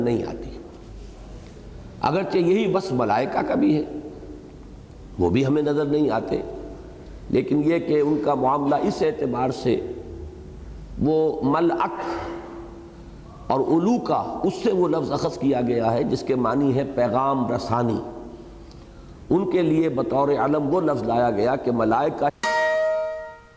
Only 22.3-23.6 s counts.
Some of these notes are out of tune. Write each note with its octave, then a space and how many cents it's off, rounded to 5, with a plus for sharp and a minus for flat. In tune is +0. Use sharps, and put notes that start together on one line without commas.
A#4 +0 D#5 +20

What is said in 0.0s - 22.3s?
نہیں آتی۔ اگرچہ یہی وصف ملائکہ کا بھی ہے، وہ بھی ہمیں نظر نہیں آتے، لیکن یہ کہ ان کا معاملہ اس اعتبار سے وہ ملعک اور علو کا اس سے وہ لفظ اخذ کیا گیا ہے، جس کے معنی ہے پیغام رسانی۔ ان کے لیے بطور علم وہ لفظ لایا گیا کہ ملائکہ